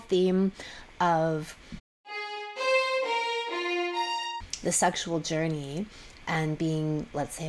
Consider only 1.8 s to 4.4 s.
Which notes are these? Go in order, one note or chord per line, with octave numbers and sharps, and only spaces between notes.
G#4
C5
A#4
F4
A#5